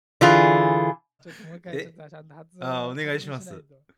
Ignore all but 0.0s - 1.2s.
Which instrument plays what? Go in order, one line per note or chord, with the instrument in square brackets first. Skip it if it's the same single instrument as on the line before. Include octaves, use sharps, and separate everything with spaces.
[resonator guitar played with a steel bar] D3 E3 F4 G#4